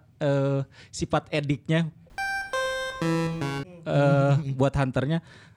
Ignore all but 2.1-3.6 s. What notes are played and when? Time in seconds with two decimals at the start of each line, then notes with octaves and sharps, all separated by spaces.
2.18 G5
2.53 C5
3.02 E3
3.41 C#3